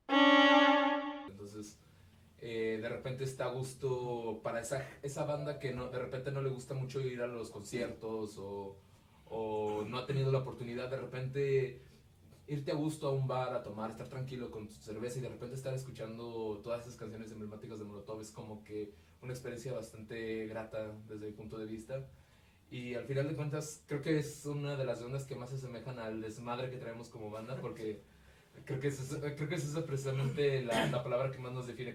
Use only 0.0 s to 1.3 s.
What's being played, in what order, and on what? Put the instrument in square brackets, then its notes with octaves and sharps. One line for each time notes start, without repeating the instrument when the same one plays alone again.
[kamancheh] C#4 D4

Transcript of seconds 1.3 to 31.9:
Entonces, eh, de repente está a gusto para esa, esa banda que no, de repente no le gusta mucho ir a los conciertos o, o no ha tenido la oportunidad. De repente irte a gusto a un bar a tomar, estar tranquilo con tu cerveza y de repente estar escuchando todas esas canciones emblemáticas de Molotov es como que una experiencia bastante grata desde mi punto de vista. Y al final de cuentas creo que es una de las bandas que más se asemejan al desmadre que traemos como banda porque creo que, es, creo que esa es precisamente la, la palabra que más nos define